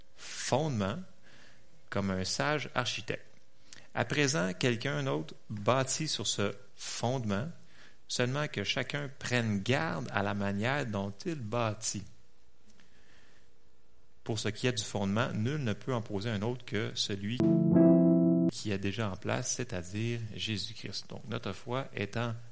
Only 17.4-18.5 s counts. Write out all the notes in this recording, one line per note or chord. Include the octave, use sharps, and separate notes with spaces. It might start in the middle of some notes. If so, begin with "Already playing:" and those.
Already playing: G2 D3 F3 A3 E4
G2 F3 C4 E4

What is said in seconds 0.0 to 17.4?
fondement comme un sage architecte. À présent, quelqu'un d'autre bâtit sur ce fondement, seulement que chacun prenne garde à la manière dont il bâtit. Pour ce qui est du fondement, nul ne peut en poser un autre que celui